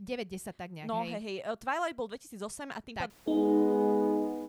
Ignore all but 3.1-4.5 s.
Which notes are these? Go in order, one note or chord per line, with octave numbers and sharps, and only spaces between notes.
G#3 B3 D#4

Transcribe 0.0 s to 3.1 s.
9, 10 tak nejak. No hej, hej. Uh, Twilight bol 2008 a tým tak.